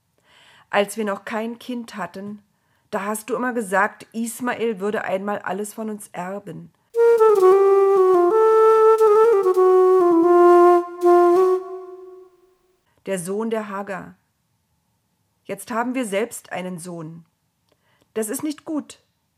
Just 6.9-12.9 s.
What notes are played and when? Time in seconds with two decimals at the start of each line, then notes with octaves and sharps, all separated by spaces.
6.96 A#4
7.19 A4
7.30 G#4
7.36 G4
7.41 F#4
7.52 G4
7.97 F#4
8.15 F4
8.31 A4
8.99 A4
9.07 G#4
9.16 A4
9.25 A#4
9.33 G4
9.44 F#4
9.55 F#4
10.01 F4
10.12 E4
10.24 F4
11.02 F4
11.36 F#4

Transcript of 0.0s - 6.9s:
als wir noch kein Kind hatten, da hast du immer gesagt, Ismael würde einmal alles von uns erben,